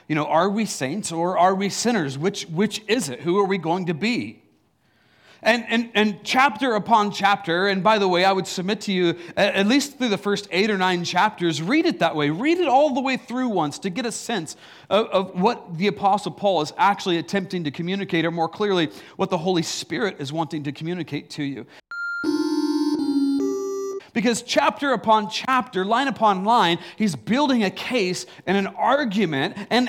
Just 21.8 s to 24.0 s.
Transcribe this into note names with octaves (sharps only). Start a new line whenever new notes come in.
F6
D4 D#4 F4
C#4
G4